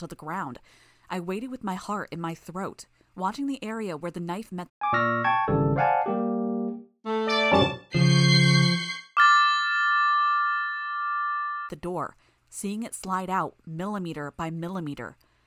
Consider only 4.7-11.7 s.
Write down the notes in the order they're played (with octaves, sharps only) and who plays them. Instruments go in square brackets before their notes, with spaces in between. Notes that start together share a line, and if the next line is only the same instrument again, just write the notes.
[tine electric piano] G#5 D6
A#2 D5 C#6 E6 F6 A#6
G5 A5 C#6 G#6
G#1 C#3 E3 G3 A4
C5 D5 F5 F#5 G#5 A5
G3 A#3 G4
[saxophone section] A3
[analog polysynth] D5
[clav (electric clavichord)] F#2 G3 C#4 [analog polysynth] A5
[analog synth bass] C#3 [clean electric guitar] F3 [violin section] C#6 G6 C7
[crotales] D6 F6 A6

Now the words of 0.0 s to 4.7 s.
to the ground, I waited with my heart in my throat, watching the area where the knife met